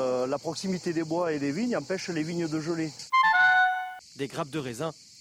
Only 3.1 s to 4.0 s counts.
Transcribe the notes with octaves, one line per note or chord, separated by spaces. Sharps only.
C6
A5
F#5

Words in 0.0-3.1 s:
la proximité des bois et des vignes empêche les vignes de geler.